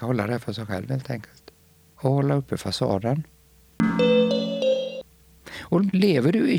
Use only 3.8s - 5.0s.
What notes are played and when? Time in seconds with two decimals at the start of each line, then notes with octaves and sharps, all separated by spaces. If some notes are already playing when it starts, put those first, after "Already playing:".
Already playing: F3 A3 C#4
3.99 B4
4.31 C#5
4.62 C5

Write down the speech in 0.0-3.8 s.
hålla det för sig själv helt enkelt. Och hålla uppe fasaden.